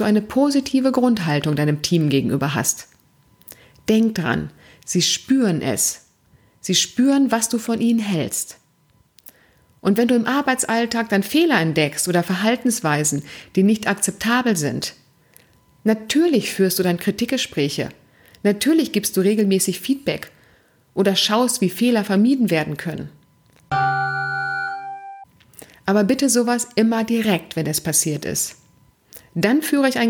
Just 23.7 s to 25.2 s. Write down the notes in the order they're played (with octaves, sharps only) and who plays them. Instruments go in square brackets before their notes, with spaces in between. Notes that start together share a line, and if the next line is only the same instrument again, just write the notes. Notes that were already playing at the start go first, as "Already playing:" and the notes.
[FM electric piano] C#3 [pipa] G4 [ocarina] G5 [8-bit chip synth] F6 F#6